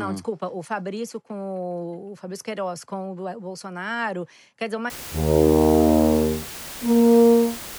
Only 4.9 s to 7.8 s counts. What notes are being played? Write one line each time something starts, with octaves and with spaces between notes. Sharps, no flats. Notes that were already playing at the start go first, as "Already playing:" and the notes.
D#2
A#3